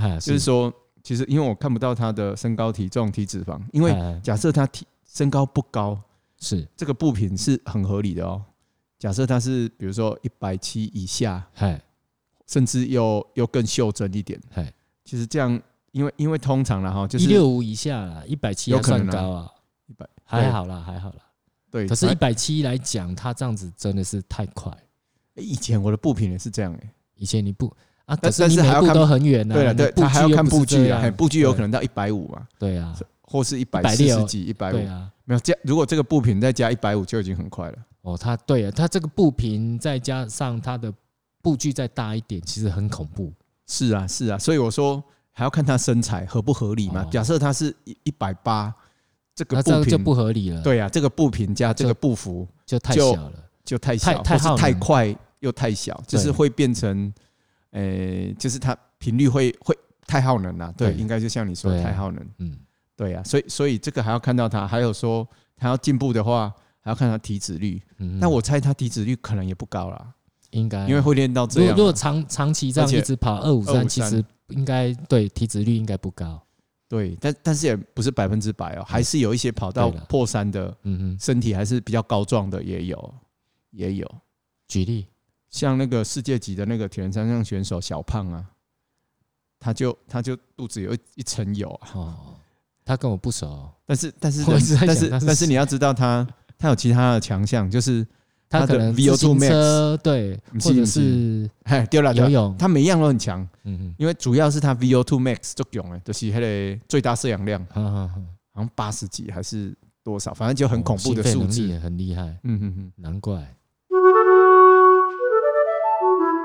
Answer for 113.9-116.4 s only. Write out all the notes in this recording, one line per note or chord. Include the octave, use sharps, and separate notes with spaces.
F#4
F#4
A4
F#4
B4
A4
D5
D5
E5
A5
F#4
E4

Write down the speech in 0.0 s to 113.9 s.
就是说，其实因为我看不到他的身高、体重、体脂肪，因为假设他体身高不高，是。这个步频是很合理的哦。假设他是比如说一百七以下，甚至又又更袖珍一点，其实这样，因为因为通常了哈，就是一六五以下了，一百七有可能高啊，一百还好啦，还好啦。对，可是，一百七来讲，他这样子真的是太快。以前我的步频也是这样诶。以前你不啊，但是还要看都很远呢。对了，对，他还要看布局啊，布局有可能到一百五嘛。对啊，或是一百四十几、一百五啊。没有加，如果这个步频再加一百五，就已经很快了。哦，他对啊，他这个步频再加上他的步距再大一点，其实很恐怖。是啊，是啊，所以我说还要看他身材合不合理嘛。假设他是一一百八，这个步频就不合理了。对啊，这个步频加这个步幅就太小了，就太小，太太快。又太小，就是会变成，诶，就是它频率会会太耗能了。对，应该就像你说的太耗能。嗯，对呀，所以所以这个还要看到它，还有说它要进步的话，还要看它体脂率。那我猜它体脂率可能也不高了，应该因为会练到这样。如果长长期这样一直跑二五三，其实应该对体脂率应该不高。对，但但是也不是百分之百哦，还是有一些跑到破三的，嗯哼，身体还是比较高壮的也有，也有。举例。像那个世界级的那个铁人三项选手小胖啊，他就他就肚子有一一层油啊。哦，他跟我不熟，但是但 是但是但是你要知道他他有其他的强项，就是 他可能 VO2 max 对，或者是哎丢了游泳，他每一样都很强。嗯嗯，因为主要是他 VO2 max 作用哎，就是那个最大摄氧量，好像八十几还是多少，反正就很恐怖的数字，很厉害。嗯嗯嗯，难怪。